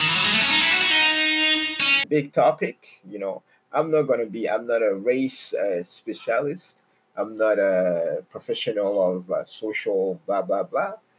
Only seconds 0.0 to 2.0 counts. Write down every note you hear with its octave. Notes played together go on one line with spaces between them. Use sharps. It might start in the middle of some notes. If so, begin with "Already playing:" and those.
D#3
E3
F#3
G#3
A3
C#4
D#4
E4
F#4
F#4
D#4
C#4